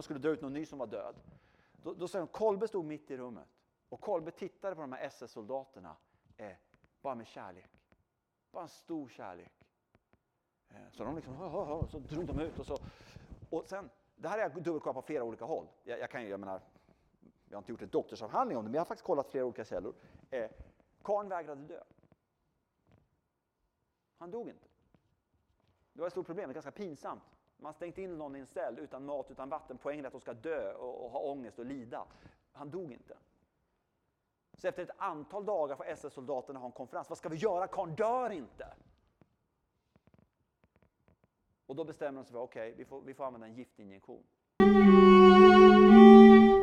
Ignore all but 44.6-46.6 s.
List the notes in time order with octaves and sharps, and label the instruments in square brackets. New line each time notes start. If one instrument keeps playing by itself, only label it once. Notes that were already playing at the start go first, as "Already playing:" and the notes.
Already playing: [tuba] G#3 [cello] G4
[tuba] G3 [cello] F#4
[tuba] G#3
[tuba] A3 [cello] G4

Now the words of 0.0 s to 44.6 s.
skulle dra ut någon ny som var död. Då, då säger de, Kolbe stod mitt i rummet. Och Kolbe tittade på de här SS-soldaterna eh, bara med kärlek. Bara en stor kärlek. Eh, så de liksom, hö, hö, hö, så drog de ut och så. Och sen, det här har jag dubbelkollat på flera olika håll. Jag, jag, kan jag menar, jag har inte gjort en doktorsavhandling om det, men jag har faktiskt kollat flera olika källor. Eh, Karn vägrade dö. Han dog inte. Det var ett stort problem, det var ganska pinsamt. Man stängt in någon i en cell utan mat, utan vatten. Poängen är att de ska dö och, och ha ångest och lida. Han dog inte. Så efter ett antal dagar får SS-soldaterna ha en konferens. Vad ska vi göra? Karn dör inte. Och då bestämmer de sig för att okay, vi, får, vi får använda en giftinjektion.